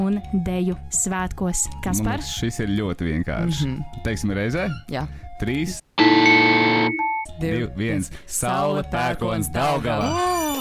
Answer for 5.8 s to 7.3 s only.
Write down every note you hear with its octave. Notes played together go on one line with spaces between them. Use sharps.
A#2 D#4 E4 A4 B6
C#7
A5